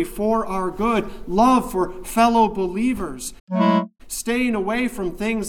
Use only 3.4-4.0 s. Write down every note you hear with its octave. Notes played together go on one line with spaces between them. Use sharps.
F#3 G#3 A3 E4